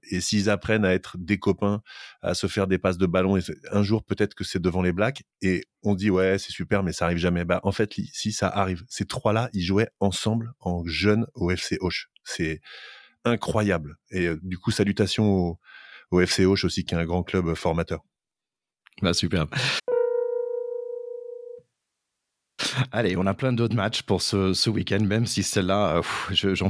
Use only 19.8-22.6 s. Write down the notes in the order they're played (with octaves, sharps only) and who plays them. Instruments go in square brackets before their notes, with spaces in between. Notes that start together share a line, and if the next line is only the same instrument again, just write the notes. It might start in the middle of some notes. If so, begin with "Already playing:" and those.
[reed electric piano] A#4 B4